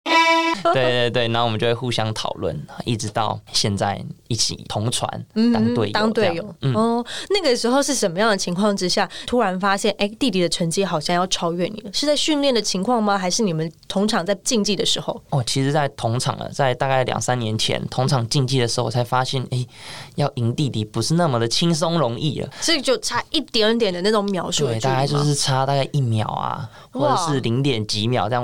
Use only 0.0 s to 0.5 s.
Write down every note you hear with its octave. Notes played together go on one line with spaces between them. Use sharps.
E4